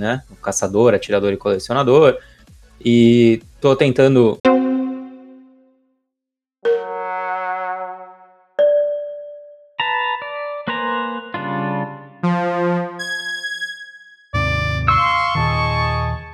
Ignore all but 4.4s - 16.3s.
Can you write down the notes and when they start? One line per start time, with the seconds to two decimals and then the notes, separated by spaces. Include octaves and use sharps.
4.45 C4 F#4 C5
6.65 F#3 A#4
8.59 D5
9.80 B4 A5 A#5
10.22 D5
10.68 A#3 B4 C5 G#5 A#5
11.34 C#3 G3 D4 F4
12.23 F3
12.99 G#6
14.34 D#2 G#2 C3 D5
14.88 F5 C6 C#6 E6
15.35 D#2 A#2 D#3 G#4 D#5 A5